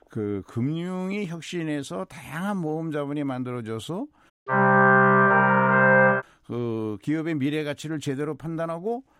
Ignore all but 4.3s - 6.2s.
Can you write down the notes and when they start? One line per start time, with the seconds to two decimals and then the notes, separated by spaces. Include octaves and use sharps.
4.48 C3 G3 G4
5.29 C3 G3 A#4
5.70 C5